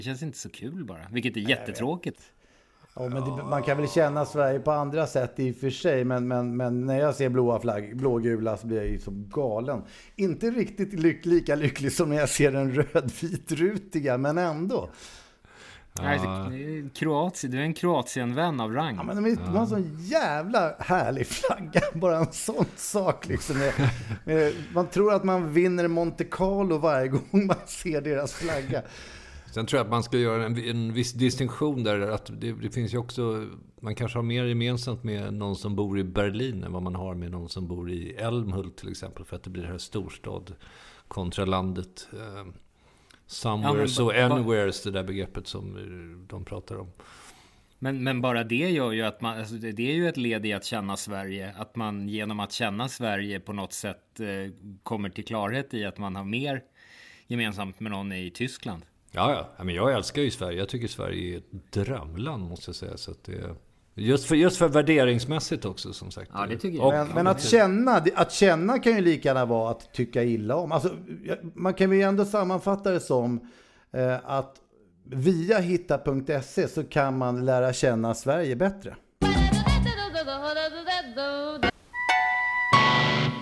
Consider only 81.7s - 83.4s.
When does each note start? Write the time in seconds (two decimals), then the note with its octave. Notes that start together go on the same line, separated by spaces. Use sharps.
81.95 B5
82.09 F#5 A5
82.73 D2 B2 C#6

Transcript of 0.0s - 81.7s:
Det känns inte så kul bara, vilket är jättetråkigt. Ja, men det, man kan väl känna Sverige på andra sätt i och för sig. Men, men, men när jag ser blåa flagg, blågula så blir jag ju så galen. Inte riktigt lyck, lika lycklig som när jag ser den rödvitrutiga, men ändå. Nej, det- Kroatien, du är en Kroatien-vän av rang. Ja, men de, har en sån jävla härlig flagga. Bara en sån sak liksom. Med, med, man tror att man vinner Monte Carlo varje gång man ser deras flagga. Sen tror jag att man ska göra en, en viss distinktion där. Att det, det finns ju också... Man kanske har mer gemensamt med någon som bor i Berlin än vad man har med någon som bor i Älmhult till exempel. För att det blir det här storstad kontra landet. Eh, somewheres Ja, och anywheres, det där begreppet som eh, de pratar om. Men, men bara det gör ju att man, alltså det, det är ju ett led i att känna Sverige. Att man genom att känna Sverige på något sätt eh, kommer till klarhet i att man har mer gemensamt med någon i Tyskland. Ja, ja. men jag älskar ju Sverige. Jag tycker Sverige är ett drömland, måste jag säga. Så det, just, för, just för värderingsmässigt också, som sagt. Ja, det tycker jag. Och- Men, men att, känna, att känna kan ju lika gärna vara att tycka illa om. Alltså, man kan ju ändå sammanfatta det som eh, att via hitta.se så kan man lära känna Sverige bättre.